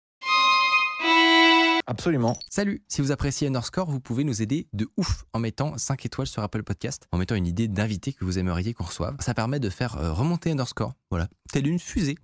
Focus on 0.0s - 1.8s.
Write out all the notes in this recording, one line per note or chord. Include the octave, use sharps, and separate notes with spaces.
C6 D#6
E4 F#5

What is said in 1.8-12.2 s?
absolument. Salut, si vous appréciez Underscore, vous pouvez nous aider de ouf en mettant 5 étoiles sur Apple Podcast, en mettant une idée d'invité que vous aimeriez qu'on reçoive. Ça permet de faire euh, remonter Underscore, voilà, telle une fusée.